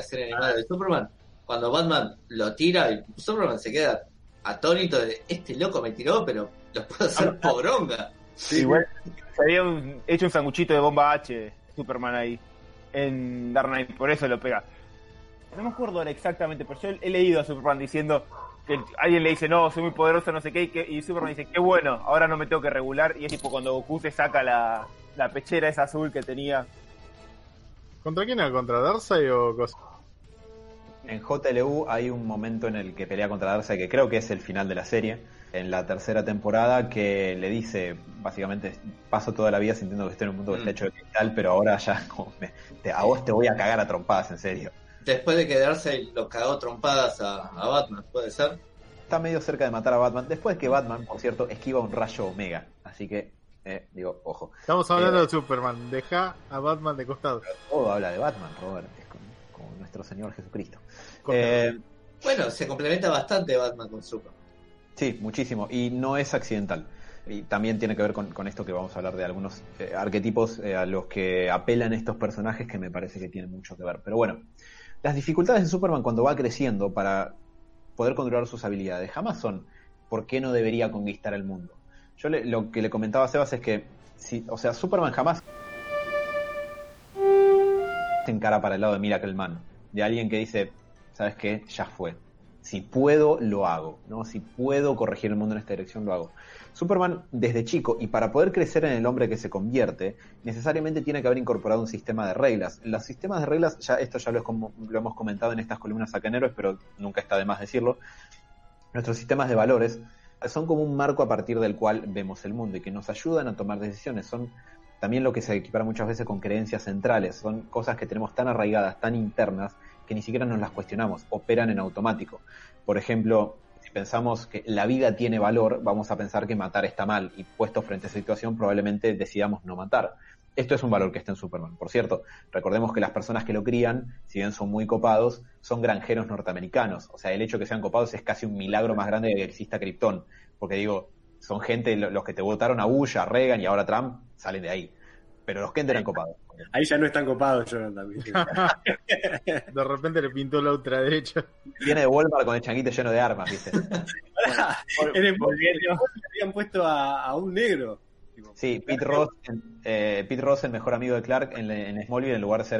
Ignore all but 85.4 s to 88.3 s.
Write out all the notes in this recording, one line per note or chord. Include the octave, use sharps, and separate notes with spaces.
D5
G4
F5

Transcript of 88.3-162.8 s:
se encara para el lado de Miracle Man, de alguien que dice, ¿sabes qué? Ya fue. si puedo, lo hago, ¿no? Si puedo corregir el mundo en esta dirección, lo hago. Superman, desde chico, y para poder crecer en el hombre que se convierte, necesariamente tiene que haber incorporado un sistema de reglas. Los sistemas de reglas, ya esto ya lo, lo hemos comentado en estas columnas acá en Héroes, pero nunca está de más decirlo. Nuestros sistemas de valores son como un marco a partir del cual vemos el mundo y que nos ayudan a tomar decisiones. Son también lo que se equipara muchas veces con creencias centrales. Son cosas que tenemos tan arraigadas, tan internas, que ni siquiera nos las cuestionamos, operan en automático. Por ejemplo, pensamos que la vida tiene valor, vamos a pensar que matar está mal y puesto frente a esa situación probablemente decidamos no matar. Esto es un valor que está en Superman. Por cierto, recordemos que las personas que lo crían, si bien son muy copados, son granjeros norteamericanos. O sea, el hecho de que sean copados es casi un milagro más grande de que exista Krypton. Porque digo, son gente, lo- los que te votaron a Bush, a Reagan y ahora a Trump, salen de ahí. Pero los Kent eran copados. Ahí ya no es tan copado Jonathan. De repente le pintó la ultraderecha. Viene de Walmart con el changuito lleno de armas, ¿viste? En el habían puesto a, a un negro. Sí, Pete Ross, eh, Pete Ross, el mejor amigo de Clark en, en Smallville, en lugar de ser